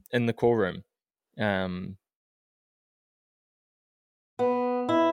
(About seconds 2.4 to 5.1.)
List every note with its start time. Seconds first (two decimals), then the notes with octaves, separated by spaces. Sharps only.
4.39 B3
4.89 E4